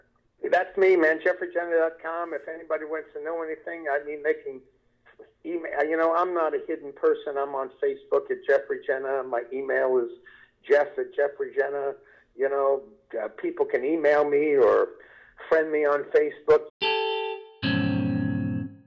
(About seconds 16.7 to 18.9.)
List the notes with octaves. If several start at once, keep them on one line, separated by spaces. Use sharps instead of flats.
G4 A4
E2 G#2 B2 F3 C4 C#4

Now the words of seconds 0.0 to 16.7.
That's me, man. Jeffreyjenna.com. If anybody wants to know anything, I mean, they can email. You know, I'm not a hidden person. I'm on Facebook at Jeffrey Jena. My email is jeff at Jeffrey Jena. You know, uh, people can email me or friend me on Facebook.